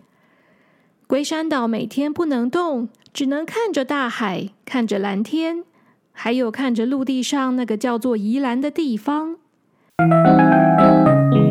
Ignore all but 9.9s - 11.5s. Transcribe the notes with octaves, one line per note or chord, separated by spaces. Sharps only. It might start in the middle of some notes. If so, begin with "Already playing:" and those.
E3 F5
E5
G3 C4 D#4 F#5
G#5
E3 G5
G3 C4 D#4 E5
C#3 D#5
E3 G#3 B3